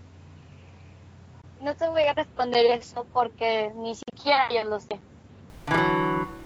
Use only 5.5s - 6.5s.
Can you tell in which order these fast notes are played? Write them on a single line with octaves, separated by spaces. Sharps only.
D3 E3 G3 F#3